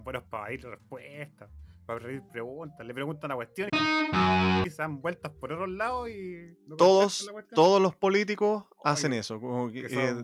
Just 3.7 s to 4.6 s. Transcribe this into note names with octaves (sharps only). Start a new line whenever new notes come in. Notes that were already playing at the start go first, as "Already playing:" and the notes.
D#4
F#2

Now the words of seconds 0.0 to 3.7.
buenos para ir respuestas, para pedir preguntas. Le preguntan una cuestión